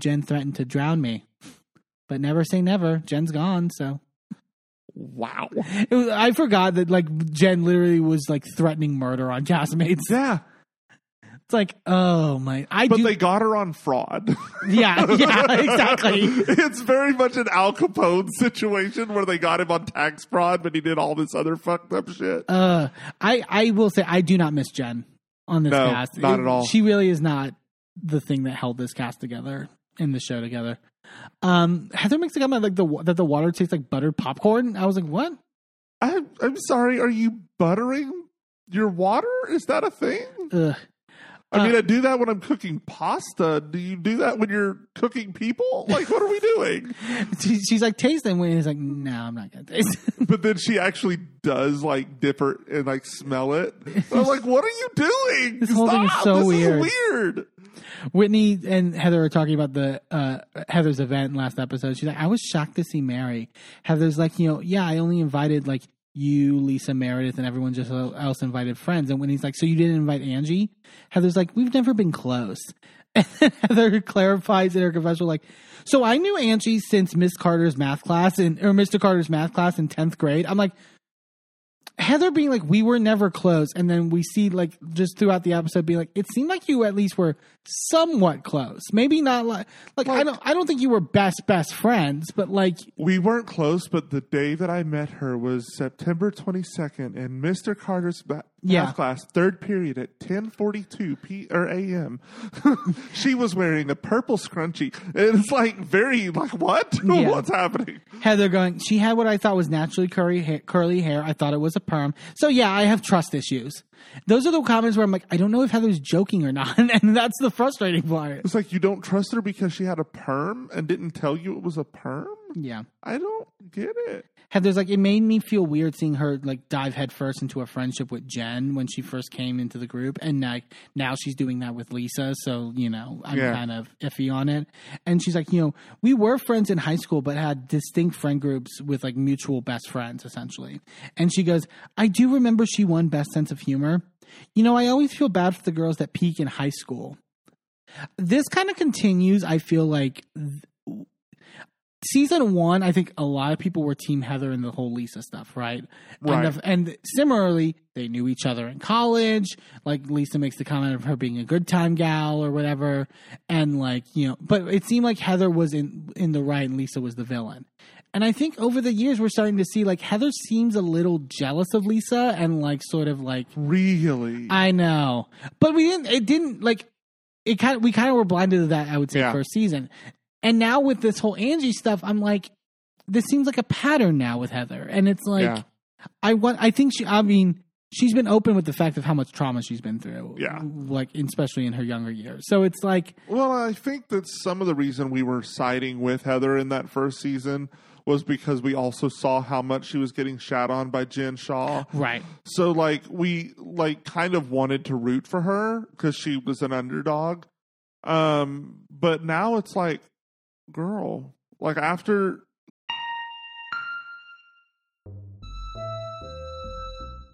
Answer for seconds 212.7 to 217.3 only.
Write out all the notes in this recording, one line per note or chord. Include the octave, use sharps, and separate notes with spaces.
A#5
F6
G2
F#1 E6
A2 E5
D#2 C5
F1
B1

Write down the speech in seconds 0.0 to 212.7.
Jen threatened to drown me. But never say never. Jen's gone, so Wow. it was, I forgot that like Jen literally was like threatening murder on castmates. Yeah, It's like, oh my, I but do. they got her on fraud. yeah, yeah, exactly. it's very much an Al Capone situation where they got him on tax fraud, but he did all this other fucked up shit. Uh, I I will say I do not miss Jen on this No, cast. not at all. She really is not the thing that held this cast together in the show together. Um, Heather makes a comment like the that the water tastes like buttered popcorn. I was like, what? I, I'm sorry. Are you buttering your water? Is that a thing? Ugh. I mean, Uh, I do that when I'm cooking pasta. Do you do that when you're cooking people? Like, what are we doing? She, she's like, taste them. And he's like, no, I'm not gonna taste. it." But then she actually does like dip her and like smell it. I'm like, what are you doing? This whole thing is Stop. so this weird. Is weird. Whitney and Heather are talking about the uh, Heather's event last episode. She's like, I was shocked to see Mary. Heather's like, you know, yeah, I only invited like you, Lisa, Meredith, and everyone just else invited friends. And when he's like, so you didn't invite Angie? Heather's like, we've never been close. And Heather clarifies in her confessional, like, so I knew Angie since Miss Carter's math class in or Mr. Carter's math class in tenth grade. I'm like, Heather being like, we were never close, and then we see like just throughout the episode being like, it seemed like you at least were somewhat close. Maybe not like like I don't I don't think you were best best friends, but like We weren't close, but the day that I met her was September 22nd and Mr. Carter's Yeah. math class, third period at 10:42 p or a.m. she was wearing a purple scrunchie. And it's like very like what? Yeah. What's happening? Heather going, she had what I thought was naturally curly hair, curly hair. I thought it was a perm. So yeah, I have trust issues. Those are the comments where I'm like, I don't know if Heather's joking or not, and that's the frustrating part. It's like you don't trust her because she had a perm and didn't tell you it was a perm? Yeah. I don't get it. Heather's like, it made me feel weird seeing her like dive headfirst into a friendship with Jen when she first came into the group, and like now she's doing that with Lisa. So you know, I'm Yeah. kind of iffy on it. And she's like, you know, we were friends in high school, but had distinct friend groups with like mutual best friends, essentially. And she goes, I do remember she won best sense of humor. You know, I always feel bad for the girls that peak in high school. This kind of continues. I feel like season one, I think a lot of people were Team Heather and the whole Lisa stuff, right? Right. And, the- and similarly, they knew each other in college. Like Lisa makes the comment of her being a good time gal or whatever, and like you know, but it seemed like Heather was in in the right and Lisa was the villain. And I think over the years we're starting to see like Heather seems a little jealous of Lisa and like sort of like Really? I know, but we didn't. It didn't like it. Kind of we kind of were blinded to that. I would say Yeah. first season, and now with this whole Angie stuff, I'm like, this seems like a pattern now with Heather, and it's like Yeah. I want. I think she. I mean, she's been open with the fact of how much trauma she's been through. Yeah. like especially in her younger years. So it's like, Well, I think that some of the reason we were siding with Heather in that first season was because we also saw how much she was getting shat on by Jen Shah. right, So like we like kind of wanted to root for her because she was an underdog. Um, but now it's like, girl, like after